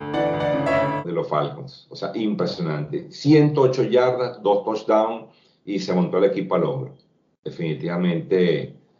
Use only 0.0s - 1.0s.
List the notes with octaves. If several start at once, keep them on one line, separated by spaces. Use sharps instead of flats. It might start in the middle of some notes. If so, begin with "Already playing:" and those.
Already playing: D2
E3 D5 F#5
D2
D5 F#5
C#3
C#5 E5
D2